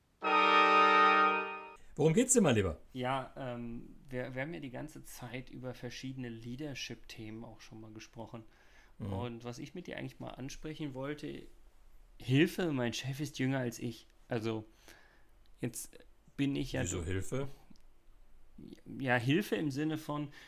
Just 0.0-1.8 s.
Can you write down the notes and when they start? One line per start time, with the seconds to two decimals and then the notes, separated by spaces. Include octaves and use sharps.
0.24 G3 D#4 A4 A#4 D#6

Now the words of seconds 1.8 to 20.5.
Worum geht's dir mal lieber? Ja, ähm, wir, wir haben ja die ganze Zeit über verschiedene Leadership-Themen auch schon mal gesprochen. Mhm. Und was ich mit dir eigentlich mal ansprechen wollte, Hilfe, mein Chef ist jünger als ich. Also, jetzt bin ich ja. Wieso Hilfe? Ja, Hilfe im Sinne von,